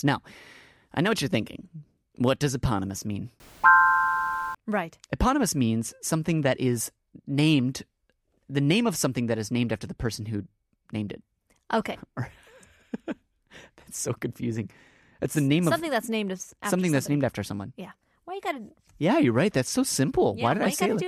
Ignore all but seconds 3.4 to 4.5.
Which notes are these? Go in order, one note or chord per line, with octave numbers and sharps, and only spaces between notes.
A5 C6 E6 F6 G6